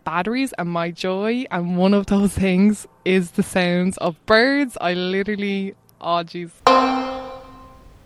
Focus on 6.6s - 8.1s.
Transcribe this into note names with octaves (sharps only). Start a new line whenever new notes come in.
C4